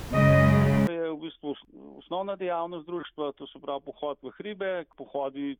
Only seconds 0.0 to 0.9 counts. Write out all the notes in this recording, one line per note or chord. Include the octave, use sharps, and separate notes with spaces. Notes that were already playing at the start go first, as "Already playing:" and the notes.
F#2 C#3 G#3 D#5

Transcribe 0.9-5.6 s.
je v bistvu osnovna dejavnost društva, to so prav pohod v hribe, pohodi